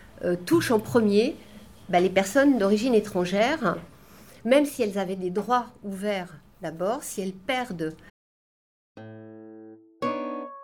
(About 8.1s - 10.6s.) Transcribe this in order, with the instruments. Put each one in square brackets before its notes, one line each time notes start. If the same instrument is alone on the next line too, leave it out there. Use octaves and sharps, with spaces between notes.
[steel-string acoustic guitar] A2
[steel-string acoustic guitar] B3 D4 D#4 [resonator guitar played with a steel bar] C#5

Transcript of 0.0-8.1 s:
euh, touche en premier bah, les personnes d'origine étrangère, même si elles avaient des droits ouverts d'abord, si elles perdent